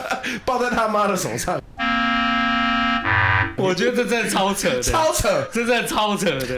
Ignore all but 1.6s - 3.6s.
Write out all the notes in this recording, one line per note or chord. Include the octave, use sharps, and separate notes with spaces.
A#3 C4
F#2 A2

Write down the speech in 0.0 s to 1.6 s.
抱在他妈的手上。